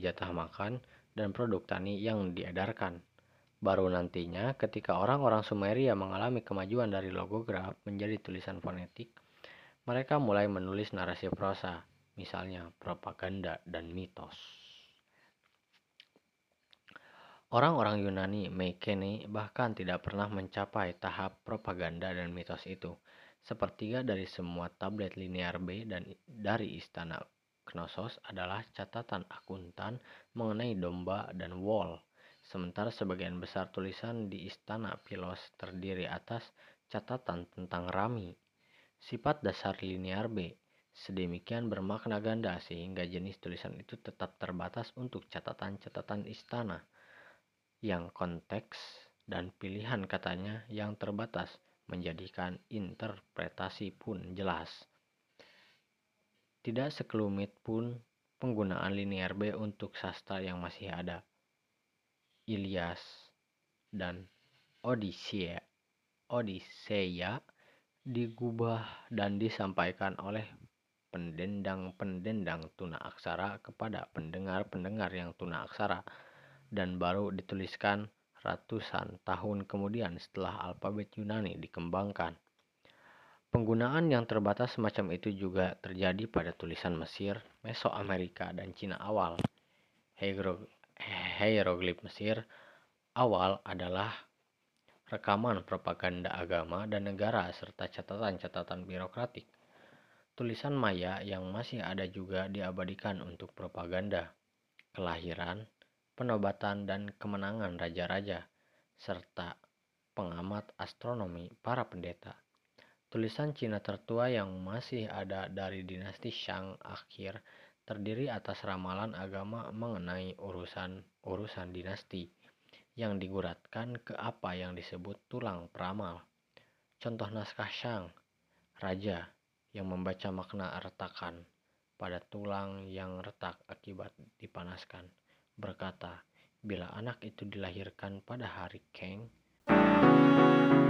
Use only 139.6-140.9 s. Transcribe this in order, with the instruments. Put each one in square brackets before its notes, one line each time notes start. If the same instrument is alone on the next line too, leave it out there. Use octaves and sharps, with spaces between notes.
[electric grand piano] A1 A2 G3 [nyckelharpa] D4
[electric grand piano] C#3 E3 B3 F#4 [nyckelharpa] C#4
[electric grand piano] C#3 E3 B3 F#4
C#3 E3 B3 F#4